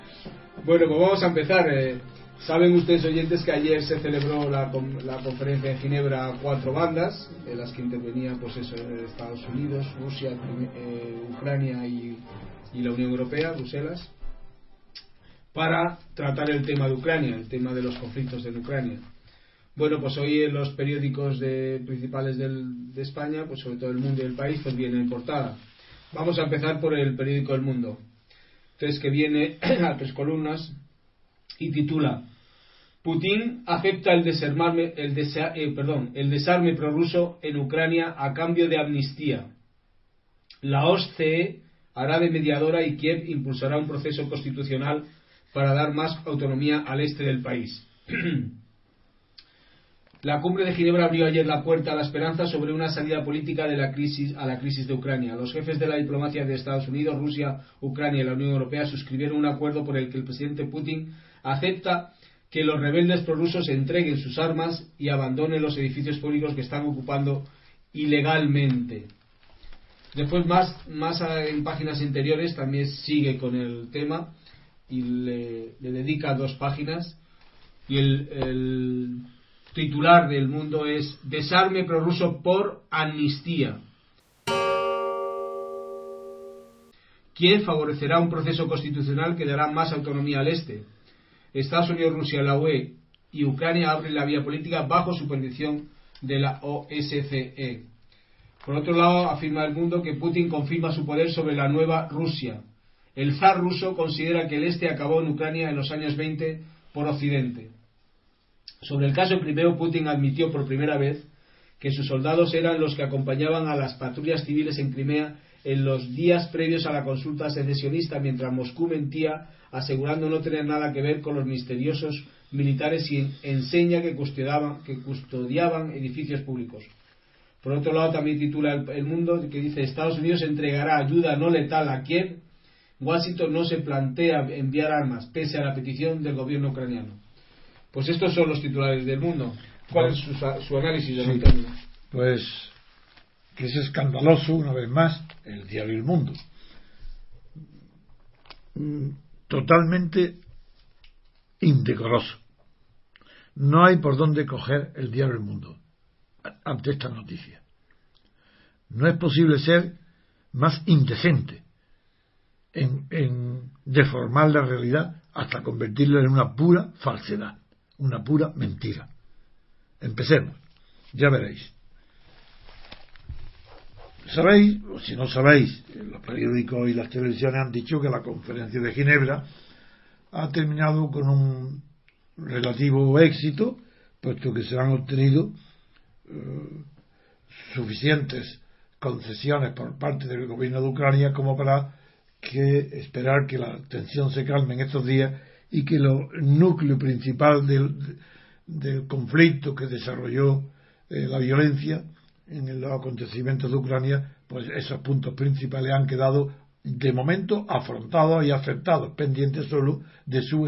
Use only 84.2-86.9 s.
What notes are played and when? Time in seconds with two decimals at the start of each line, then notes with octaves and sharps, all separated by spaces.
84.47 A#3 G4 C#5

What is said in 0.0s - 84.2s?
bueno, pues vamos a empezar. Eh, Saben ustedes, oyentes, que ayer se celebró la, la, conferencia en Ginebra cuatro bandas, en las que intervenían pues eso, Estados Unidos, Rusia, eh, Ucrania y, y la Unión Europea, Bruselas para tratar el tema de Ucrania, el tema de los conflictos en Ucrania. Bueno, pues hoy en los periódicos de, principales del, de España, pues sobre todo el mundo y el país, pues viene en portada. Vamos a empezar por el periódico El Mundo. Entonces, que viene a tres columnas y titula Putin acepta el, desarme, el, eh, perdón, el desarme prorruso en Ucrania a cambio de amnistía. La OSCE hará de mediadora y Kiev impulsará un proceso constitucional para dar más autonomía al este del país. La cumbre de Ginebra abrió ayer la puerta a la esperanza sobre una salida política de la crisis a la crisis de Ucrania. Los jefes de la diplomacia de Estados Unidos, Rusia, Ucrania y la Unión Europea suscribieron un acuerdo por el que el presidente Putin acepta que los rebeldes prorrusos entreguen sus armas y abandonen los edificios públicos que están ocupando ilegalmente. Después, más, más en páginas interiores, también sigue con el tema y le, dedica dos páginas y el, titular del mundo es Desarme prorruso por amnistía.